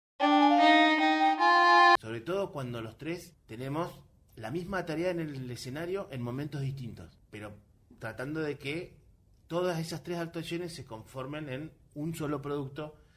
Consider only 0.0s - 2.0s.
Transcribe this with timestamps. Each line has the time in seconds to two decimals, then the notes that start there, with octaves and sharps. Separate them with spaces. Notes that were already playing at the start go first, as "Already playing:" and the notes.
0.20 D4 G5
0.31 G5
0.41 G#5
0.50 F5
0.60 D#4
0.99 D#4 G5
1.20 G5
1.40 F4 G#5
1.53 G5
1.66 G#5
1.79 G5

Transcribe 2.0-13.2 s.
Sobre todo cuando los tres tenemos la misma tarea en el escenario en momentos distintos, pero tratando de que todas esas tres actuaciones se conformen en un solo producto